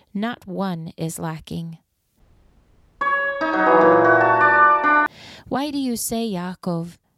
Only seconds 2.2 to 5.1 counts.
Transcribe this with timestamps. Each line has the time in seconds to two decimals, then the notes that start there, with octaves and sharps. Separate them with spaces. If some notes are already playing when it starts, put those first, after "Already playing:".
3.01 C#5
3.41 D#4
3.53 F#3
3.66 E3
3.81 A#2
4.04 F#4
4.21 A5
4.41 D5
4.83 D4